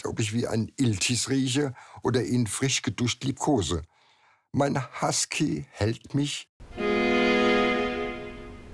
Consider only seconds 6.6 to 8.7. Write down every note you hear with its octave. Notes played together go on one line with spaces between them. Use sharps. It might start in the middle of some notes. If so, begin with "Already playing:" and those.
G#3 B3 F4